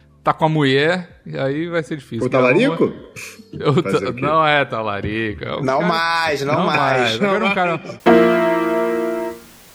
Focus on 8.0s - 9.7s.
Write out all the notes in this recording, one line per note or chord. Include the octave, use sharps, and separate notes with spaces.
F3 A#3 E4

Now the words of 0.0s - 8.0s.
tá com a mulher. E aí vai ser difícil. O talarico? Eu Fazer tô- o quê? não é talarico. é um Não cara- mais, não, mais. Eu quero um cara,